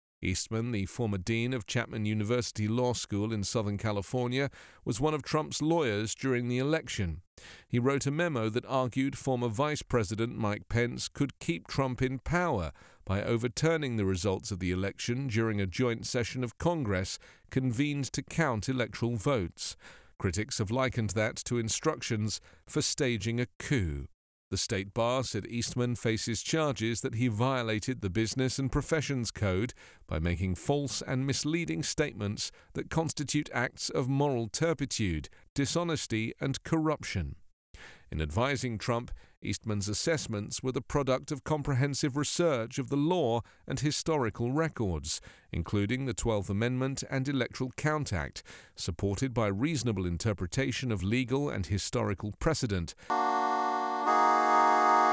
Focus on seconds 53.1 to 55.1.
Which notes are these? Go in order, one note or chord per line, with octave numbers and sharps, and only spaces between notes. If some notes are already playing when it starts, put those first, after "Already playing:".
Already playing: A#3 D4 F#4
A#3 D#4 F#4 G#4